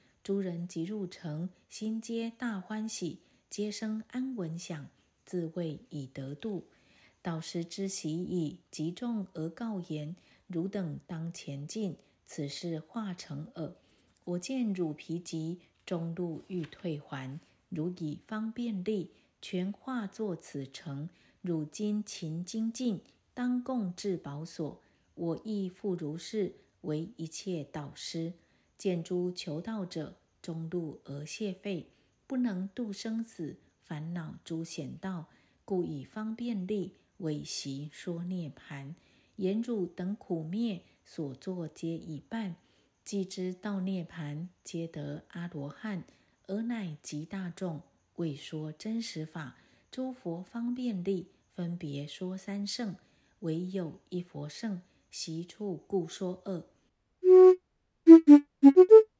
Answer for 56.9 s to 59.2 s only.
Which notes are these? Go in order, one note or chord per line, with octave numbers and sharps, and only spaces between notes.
F#4
E4
D4
C#4
F#4
A4